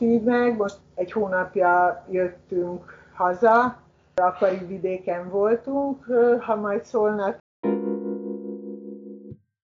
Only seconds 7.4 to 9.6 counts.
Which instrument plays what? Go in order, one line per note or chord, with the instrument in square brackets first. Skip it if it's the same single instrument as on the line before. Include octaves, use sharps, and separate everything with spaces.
[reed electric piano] G#3 C#4 F4 F#4 A#4 B4